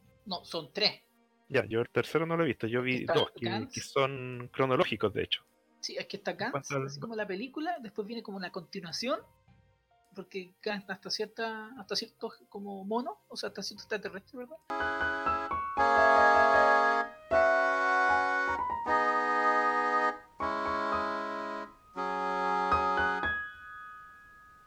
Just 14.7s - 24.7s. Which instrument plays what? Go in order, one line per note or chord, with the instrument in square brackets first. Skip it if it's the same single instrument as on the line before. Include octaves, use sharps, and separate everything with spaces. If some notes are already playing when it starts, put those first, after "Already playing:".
Already playing: [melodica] C#4 E4 G#4
[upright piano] F#6
F#6
E6
C#6
[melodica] A#3 C#4 G#4 C#5 [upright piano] G#5
[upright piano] E5
D#5
E5
D#5
[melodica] C#4 F#4 B4 F#5 [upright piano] E5
[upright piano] G#5
A#5
B5
A#5
[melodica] B3 D#4 G#4 D#5 [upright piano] A#5
[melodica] G#3 C#4 E4 [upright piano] C#6
[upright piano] C#6
D#6
[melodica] F#3 C#4 G#4
[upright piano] D#6
F#6
G#6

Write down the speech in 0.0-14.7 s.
no, son tres. Ya, yo el tercero no lo he visto. Yo vi Está dos, que, son cronológicos, de hecho. Sí, es que está Gantz, así como la película, después viene como una continuación, porque Gantz hasta cierta, hasta cierto como mono, o sea, hasta cierto extraterrestre, ¿verdad?